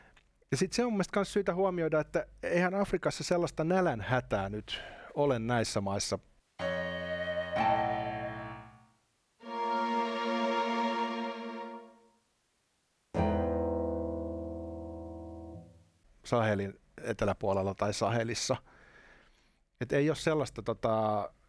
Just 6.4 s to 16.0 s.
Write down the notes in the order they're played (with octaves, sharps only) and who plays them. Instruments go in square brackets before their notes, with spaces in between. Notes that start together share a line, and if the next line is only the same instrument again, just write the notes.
[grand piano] F2 C#5 [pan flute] D#5
[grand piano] B1 A2 [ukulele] F#5 G5 A5
[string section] A3 A#3 F4 A#4 C#5
[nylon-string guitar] E2 G#2 D#4 B4 G5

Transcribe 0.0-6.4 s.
Ja sitten se on mielestäni myös syytä huomioida, että eihän Afrikassa sellaista nälän hätää nyt ole näissä maissa